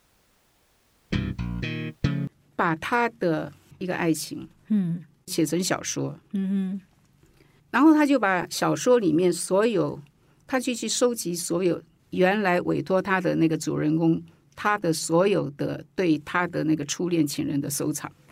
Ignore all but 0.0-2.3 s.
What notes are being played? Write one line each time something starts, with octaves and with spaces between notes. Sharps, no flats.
C2 G2 B2 E3
A#1
A#2 D#3
C#3 F3 A3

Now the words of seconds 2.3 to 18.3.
把他的一个爱情，嗯，写成小说，嗯哼，然后他就把小说里面所有，他就去收集所有原来委托他的那个主人公他的所有的对他的那个初恋情人的收藏，